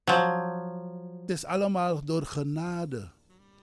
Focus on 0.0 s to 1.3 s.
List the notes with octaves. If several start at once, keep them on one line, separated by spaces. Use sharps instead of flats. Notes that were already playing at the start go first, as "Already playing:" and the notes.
F3 F#3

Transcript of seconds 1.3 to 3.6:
is allemaal door genade.